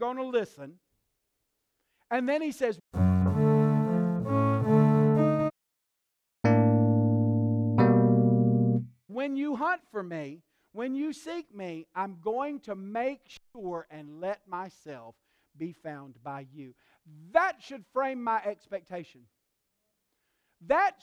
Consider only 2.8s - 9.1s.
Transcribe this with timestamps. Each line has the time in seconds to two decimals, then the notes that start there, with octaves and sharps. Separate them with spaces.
2.95 F#2 F#3
3.31 D3 A3
3.89 F3
4.25 A2 C#4
4.65 D3 A3
5.16 D#4
6.44 A2 A#3 D4
7.78 B2 G3 A#3